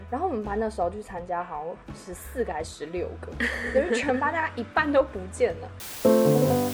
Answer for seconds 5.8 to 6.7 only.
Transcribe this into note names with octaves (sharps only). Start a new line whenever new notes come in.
F3 A3 C4
D3
B3
G2 C4
B3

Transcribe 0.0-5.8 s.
然后我们班那时候去参加，好像十四个还是十六个，等于全班大家一半都不见了。